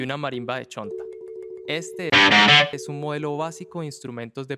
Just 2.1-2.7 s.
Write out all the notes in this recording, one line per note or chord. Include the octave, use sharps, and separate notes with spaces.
G2
G#2
D3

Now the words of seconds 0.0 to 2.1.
una marimba de chonta. Este